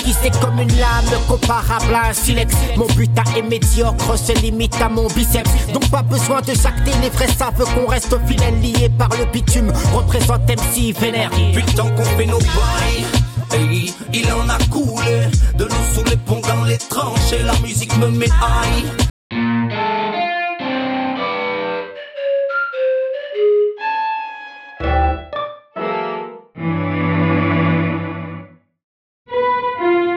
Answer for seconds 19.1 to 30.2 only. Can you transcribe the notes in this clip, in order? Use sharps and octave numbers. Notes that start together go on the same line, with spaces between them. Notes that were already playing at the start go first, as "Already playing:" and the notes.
A#2
G#3 A4
F4
C4 D4
B4 D5
D5
C#5
F6
C5
D5
G#4
G#5 A5
G#5
D2 E3 G3 E4 C5 E5
D5 D6
E3 F#3 G#3 A#3 A4 E5
G2 E3 B3 D4 B4 C#5
B4
F4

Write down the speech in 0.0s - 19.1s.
C'est comme une lame comparable à un silex? Mon butin est médiocre, se limite à mon biceps. Donc pas besoin de jacter, les vrais savent qu'on reste fidèle lié par le bitume. Représente MC vénère. Putain qu'on fait nos bails Il en a coulé De l'eau sous les ponts dans les tranchées La musique me met high.